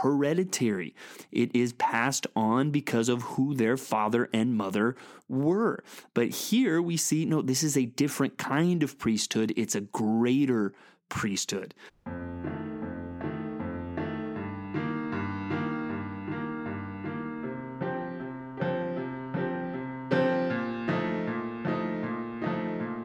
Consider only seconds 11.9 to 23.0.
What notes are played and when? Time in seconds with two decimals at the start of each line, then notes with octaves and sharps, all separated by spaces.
12.06 F2
12.44 D#3 A3
12.82 F2
13.21 D#3 A3
13.60 F2
13.97 D#3 A3
14.36 G2
14.74 D#3 A#3
15.12 G2
15.50 D#3 A#3
15.89 G2
16.28 D#3 A#3
16.66 G2
17.04 D#3 A#3
17.43 C3
17.81 F3 C4 G4
18.20 C3
18.57 F3 C4 G4
18.96 C3
19.34 F3 C4 G4
19.73 C3
20.11 F3 C4 G4
20.50 A#2
20.88 F3 A3 D#4
21.27 A#2
21.65 F3 A3 D#4
22.03 A#2
22.42 F3 A3 D#4
22.80 A#2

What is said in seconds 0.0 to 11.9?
hereditary. It is passed on because of who their father and mother were. But here we see, no, this is a different kind of priesthood. It's a greater priesthood.